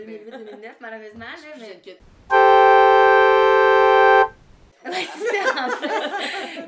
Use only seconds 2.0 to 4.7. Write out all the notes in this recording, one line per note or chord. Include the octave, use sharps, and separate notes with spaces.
G4 A4 C5 G5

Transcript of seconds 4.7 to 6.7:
Ouais, c'est ça, en.